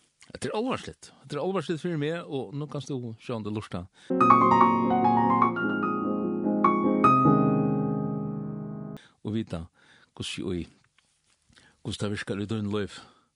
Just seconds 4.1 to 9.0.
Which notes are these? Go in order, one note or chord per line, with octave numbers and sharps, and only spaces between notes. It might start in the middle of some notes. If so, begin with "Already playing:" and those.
Already playing: F#3 C4
A#2 D#6
C#6
F#3 C4 C6
A#5
A#2 C#6
F#3 C4
F#5
A#2 G#5
A#5
F#3 C4
C6
F3 C#6
F6
G#3 C4 D#4
F6
F3 D#6
G#3 C4 D#4
F3
G#3 C4 D#4
F3 C#6
G#3 C4 D#4
C3 D#6
D#3 G#3 C#4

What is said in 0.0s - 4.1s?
Det er alvarslitt. Det er alvarslitt for meg, og nå kan du sjå om det lusta